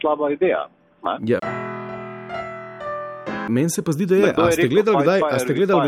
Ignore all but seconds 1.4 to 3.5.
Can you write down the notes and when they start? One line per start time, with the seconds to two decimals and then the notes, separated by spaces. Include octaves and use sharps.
1.42 E2 B2 G#3 E5
1.89 E5
2.29 F5
2.34 E5
2.80 D5
3.26 E3 G#3 C4 C5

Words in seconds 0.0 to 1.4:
slaba ideja. Ne? Ja,